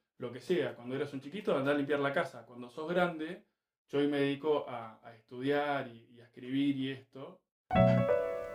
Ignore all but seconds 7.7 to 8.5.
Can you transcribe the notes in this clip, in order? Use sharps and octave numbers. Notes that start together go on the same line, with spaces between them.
F#5
B2 F#3 A3 C#5 E5
C#5
B4 D5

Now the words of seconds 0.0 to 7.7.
lo que sea. Cuando eras un chiquito, andá a limpiar la casa. Cuando sos grande, yo hoy me dedico a, a estudiar y, y a escribir y esto,